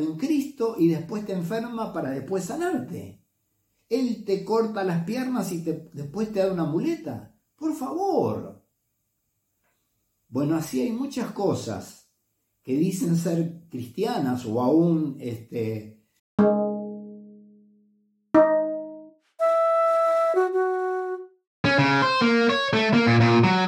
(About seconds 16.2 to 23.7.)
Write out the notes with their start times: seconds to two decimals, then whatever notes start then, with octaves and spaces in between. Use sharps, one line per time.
16.39 G#3
18.34 D#4
19.40 E5
20.35 F#4
20.53 F#4
21.65 C#4
21.78 C#3
22.02 C5
22.22 A#3
22.50 C#5
22.73 A3
22.93 A#3
23.07 A#2
23.20 A#2
23.44 F#3